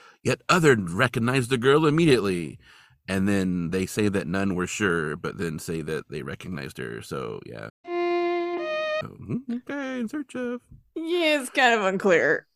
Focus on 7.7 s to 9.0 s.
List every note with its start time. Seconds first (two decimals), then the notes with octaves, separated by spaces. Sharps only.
7.88 F4
8.61 D#5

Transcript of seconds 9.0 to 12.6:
Mm-hmm. Okay, in search of. Yeah, it's kind of unclear.